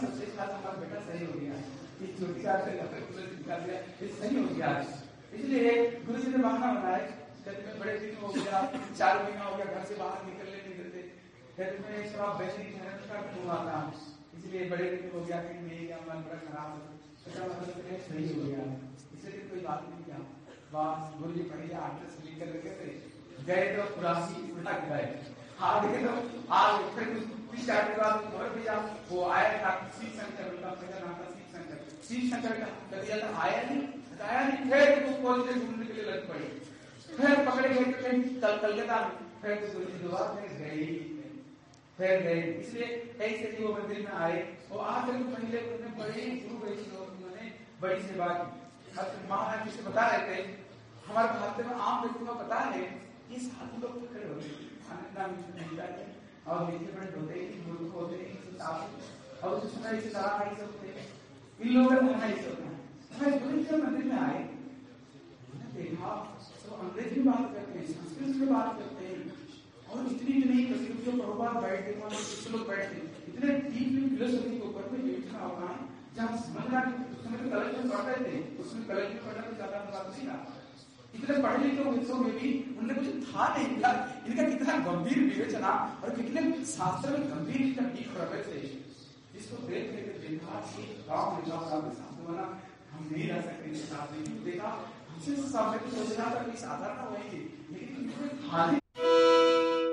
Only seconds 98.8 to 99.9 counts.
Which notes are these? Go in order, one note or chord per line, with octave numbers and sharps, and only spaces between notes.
E4 B4